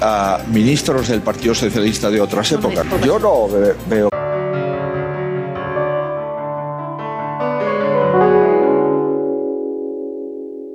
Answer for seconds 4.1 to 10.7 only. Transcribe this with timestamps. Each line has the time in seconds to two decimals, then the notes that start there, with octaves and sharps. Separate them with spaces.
4.12 D2 D5
4.32 F#3
4.53 C#3
4.73 D2
4.94 D2
5.14 F#3
5.35 C#3
5.55 D2
5.75 D3 D5
5.96 E4
6.17 A3
6.37 D3
6.57 D3
6.78 E4
6.99 A3
7.18 D3
7.40 B3 D5
7.60 G#3
7.67 C#5
7.80 D3
7.94 B4
8.01 F#2
8.14 F#4
8.21 B3 G#4
8.41 G#3 E4
8.62 D3 C#4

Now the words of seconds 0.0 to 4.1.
a ministros del Partido Socialista de otras épocas. Yo no veo